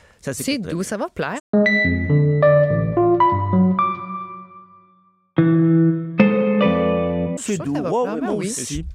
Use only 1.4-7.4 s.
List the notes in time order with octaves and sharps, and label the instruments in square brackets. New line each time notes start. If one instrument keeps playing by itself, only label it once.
[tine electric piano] G#3
B6
F2
D3
D5
A1
F4
B5
G2
F#3
D6
[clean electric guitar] E3
G#3 A4 C5
F2 A4 B4 D5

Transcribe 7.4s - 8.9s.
C'est doux. ça va Ouais, plaire. ouais, Ben moi oui. aussi.